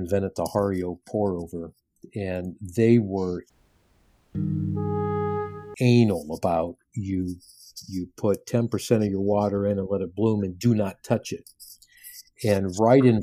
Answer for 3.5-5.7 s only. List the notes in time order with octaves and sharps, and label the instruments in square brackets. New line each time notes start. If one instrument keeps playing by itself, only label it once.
[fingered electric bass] G2 D#3
[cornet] G#4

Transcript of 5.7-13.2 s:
anal about you. You put ten percent of your water in and let it bloom, and do not touch it. And right in